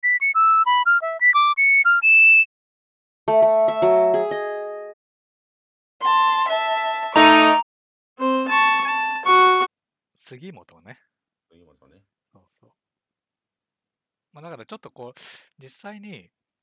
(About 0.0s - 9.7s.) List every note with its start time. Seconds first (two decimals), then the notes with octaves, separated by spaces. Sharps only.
0.03 B6
0.21 C#7
0.35 E6
0.66 B5
0.86 F6
1.02 E5
1.21 B6
1.34 D6
1.57 C#7
1.85 F6
2.03 E7
3.28 A3
3.42 A3
3.68 E5
3.82 F#3
4.14 G#4
4.31 D#5
6.02 A5 C6
6.47 E5 A5
7.16 A3 D#4 A#5 D6
8.19 C4 C5
8.48 A5 C#6
8.84 A5
9.25 F#4 C#6